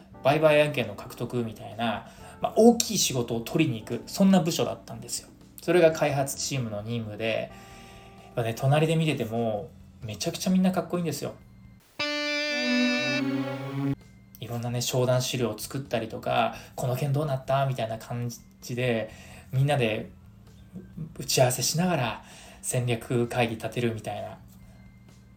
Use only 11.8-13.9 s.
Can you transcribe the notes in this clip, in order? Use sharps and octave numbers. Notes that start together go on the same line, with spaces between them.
D4
B3 C#7
C3 C#4
C#3